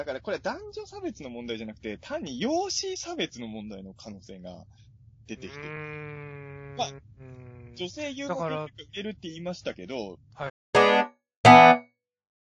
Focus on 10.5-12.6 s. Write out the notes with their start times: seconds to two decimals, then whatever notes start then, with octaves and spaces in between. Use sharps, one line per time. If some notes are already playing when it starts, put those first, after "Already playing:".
10.75 G#3 B3 D4
11.45 E3 B3 D4